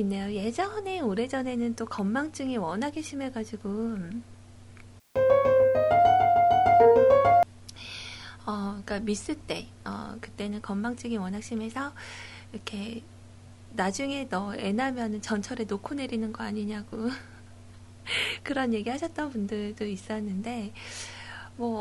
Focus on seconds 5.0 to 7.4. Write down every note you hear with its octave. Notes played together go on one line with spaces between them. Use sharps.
C5
C#5
C5
C5
D#5
F5
F#5
F5
F5
F#5
F5
A#4
C5
C#5
F5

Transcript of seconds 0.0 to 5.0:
있네요. 예전에, 오래전에는 또 건망증이 워낙에 심해가지고,